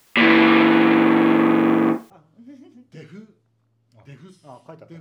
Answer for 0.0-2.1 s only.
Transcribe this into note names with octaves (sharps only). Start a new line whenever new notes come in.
A#2 E3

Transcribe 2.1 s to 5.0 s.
あ。デフ。あ。デフあ書いてあったね。